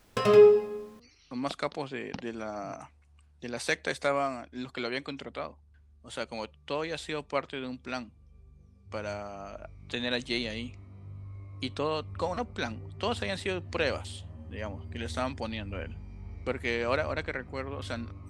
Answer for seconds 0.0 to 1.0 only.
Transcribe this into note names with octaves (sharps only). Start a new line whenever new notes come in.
C4
G#3
G#4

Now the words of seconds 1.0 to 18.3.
los más capos de, de la, de la secta estaban los que lo habían contratado. O sea, como todo ya ha sido parte de un plan para tener a Jay ahí. Y todo, como no plan, todos habían sido pruebas, digamos, que le estaban poniendo a él. Porque ahora, ahora que recuerdo, o sea,